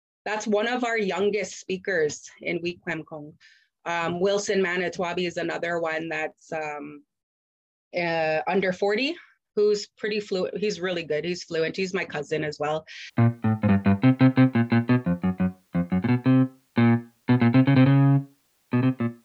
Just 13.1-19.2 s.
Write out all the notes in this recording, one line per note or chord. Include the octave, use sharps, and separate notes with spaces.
A#2
A2
G#2
G2
G2
C3
C3
C3
A#2
A#2
B2
F2
F#2
F#2
F2
F#2
A#2
B2
C3
A#2
B2
A#2
C3
C#3
C3
C#3
B2
C3
A#2